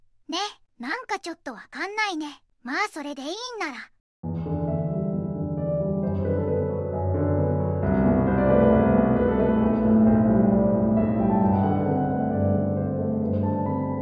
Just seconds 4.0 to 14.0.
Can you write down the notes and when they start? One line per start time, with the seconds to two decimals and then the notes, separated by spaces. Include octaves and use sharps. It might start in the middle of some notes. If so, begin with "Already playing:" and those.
4.23 E2
4.46 D3
4.68 E2 E5
4.90 G3
5.13 E2
5.35 D3
5.58 E2 D5
5.80 G3
6.03 F#2 C5
6.25 D3 B4
6.37 A4
6.47 B3 B4
6.70 F#3
6.93 F#2
7.14 D3
7.38 B3
7.60 F#3
7.83 C2
8.05 B2
8.27 C2 C5
8.38 D5
8.49 A3 B4
8.60 B4
8.72 C2
8.95 B2
9.16 C2 B4
9.28 A4
9.39 A3 B4
9.62 B1
9.84 A2
10.06 B1 C5
10.29 G3
10.51 B1 D5
10.74 A2
10.96 B1 E5
11.19 G3 G5
11.29 A5
11.41 G2 G5
11.52 F#5
11.63 D3 F#5
11.75 B4
11.86 C4 B4
11.97 F#5
12.08 A3
12.20 E5
12.30 G2 D5
12.54 D3
12.76 C4 C5
12.99 A3
13.21 G2 B4
13.32 C5
13.43 D3 A5
13.55 A5
13.66 C4 B5